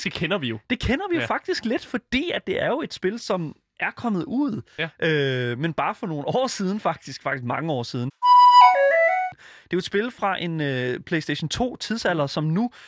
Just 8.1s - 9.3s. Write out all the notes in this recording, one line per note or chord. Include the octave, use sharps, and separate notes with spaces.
B5
B5
B5
F#5
C#5
E5
F#5